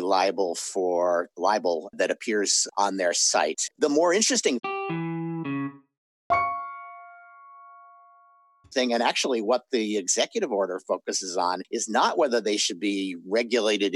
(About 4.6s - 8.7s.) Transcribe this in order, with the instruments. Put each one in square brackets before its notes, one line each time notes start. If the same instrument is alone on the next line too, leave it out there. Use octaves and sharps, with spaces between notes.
[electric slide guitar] G4
E3
C#3
[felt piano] F5 C#6 C#7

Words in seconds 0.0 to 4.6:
liable for libel that appears on their site. The more interesting